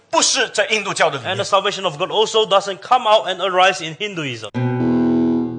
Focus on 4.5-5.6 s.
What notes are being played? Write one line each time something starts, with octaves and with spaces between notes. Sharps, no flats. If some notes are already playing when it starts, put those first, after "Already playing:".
B2 C4
E2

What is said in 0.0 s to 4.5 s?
不是在印度教的里 And 面 the，salvation of God also doesn't come out and arise in Hinduism.